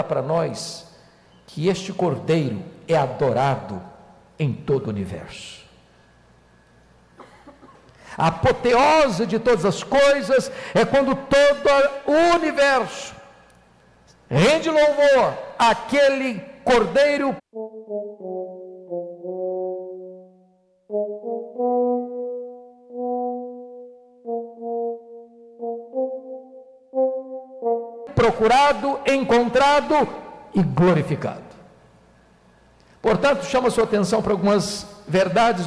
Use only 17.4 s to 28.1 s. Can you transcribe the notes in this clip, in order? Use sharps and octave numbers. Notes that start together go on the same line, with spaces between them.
A3
G#3
F#3
F3
F#3
G#3
A#3
B3
B3
A#3
A#3
A#3
C4
C4
A#3